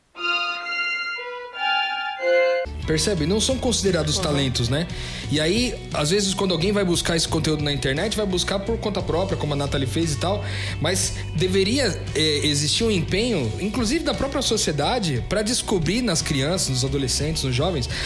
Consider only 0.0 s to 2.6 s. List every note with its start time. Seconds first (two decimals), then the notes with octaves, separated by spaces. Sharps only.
0.17 F4 D#6 F6
0.61 F6 C7
1.17 B4
1.56 G5 G#5 F6 A6
2.19 F4 C5 F#6 C7